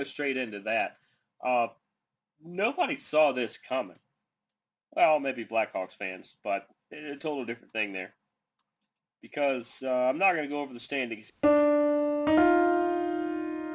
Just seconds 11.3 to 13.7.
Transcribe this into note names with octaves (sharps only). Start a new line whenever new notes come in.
D4
D#4
F4